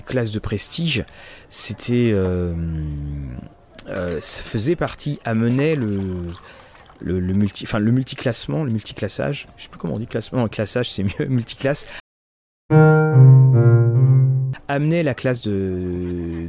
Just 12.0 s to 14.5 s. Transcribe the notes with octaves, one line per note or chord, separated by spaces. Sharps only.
D#3
C3
A#2
C3